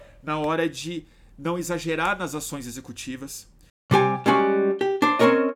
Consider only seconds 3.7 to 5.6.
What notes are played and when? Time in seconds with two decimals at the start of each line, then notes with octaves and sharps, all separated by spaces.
3.91 C3 G3 G4 G#5
4.26 G3 G#3 C#4 F#4
4.81 G4
5.02 D4 C5
5.19 C4 C#4 F4 A#4 C#5 D#5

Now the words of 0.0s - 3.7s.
na hora de não exagerar nas ações executivas,